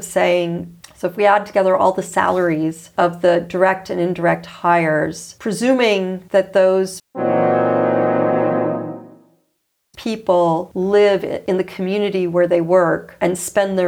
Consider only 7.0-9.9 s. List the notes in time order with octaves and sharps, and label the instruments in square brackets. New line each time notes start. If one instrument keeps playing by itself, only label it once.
[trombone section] A#2 E3 F#3 C4 D#4